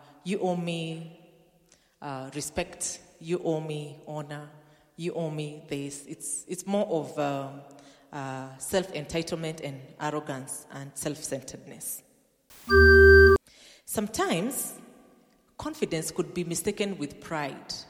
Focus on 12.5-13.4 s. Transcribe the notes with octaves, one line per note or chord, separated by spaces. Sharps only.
D#2 G4 G6